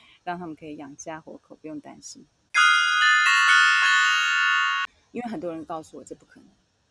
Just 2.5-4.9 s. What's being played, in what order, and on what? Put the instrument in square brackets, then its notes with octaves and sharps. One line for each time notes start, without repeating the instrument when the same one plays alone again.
[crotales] D#6 F6 F#6 G#6 C7 D#7
A6 F#7
C#6 A#6 B6 E7 F7
F6 F#6 C#7 G7
C#6 G#6 A6 E7 G7
F7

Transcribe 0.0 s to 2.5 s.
让他们可以养家活口，不用担心。